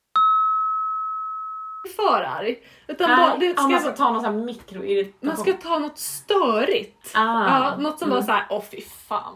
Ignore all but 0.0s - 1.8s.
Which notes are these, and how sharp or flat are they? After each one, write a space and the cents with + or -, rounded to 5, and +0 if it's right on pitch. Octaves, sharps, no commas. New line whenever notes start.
E6 -40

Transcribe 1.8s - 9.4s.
för arg. Utan bara, det Nej, ska, om man ska ta här mikroirritation. man ska ta något störigt. Ah. Ja, något som bara Mm. såhär, åh fy fan